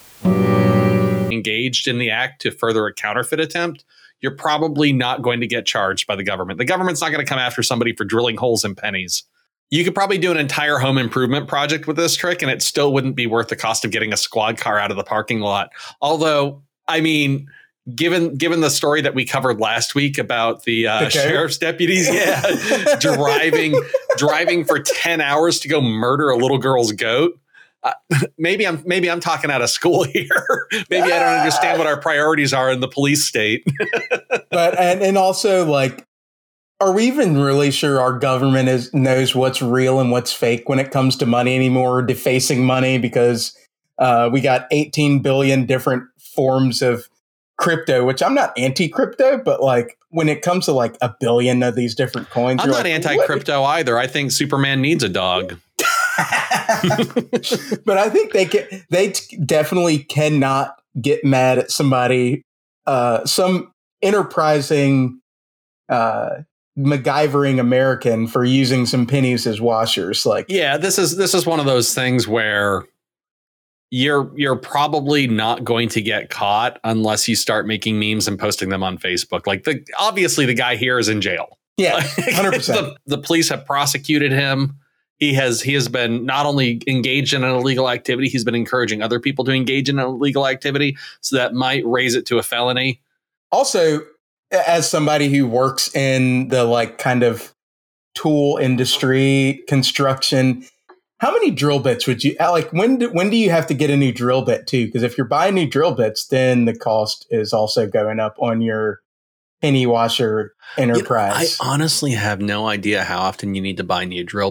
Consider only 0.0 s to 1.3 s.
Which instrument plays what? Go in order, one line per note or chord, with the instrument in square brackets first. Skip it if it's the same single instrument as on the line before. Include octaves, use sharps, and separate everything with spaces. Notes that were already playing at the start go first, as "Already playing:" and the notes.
[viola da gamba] G2 A#2 G4 [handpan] F#3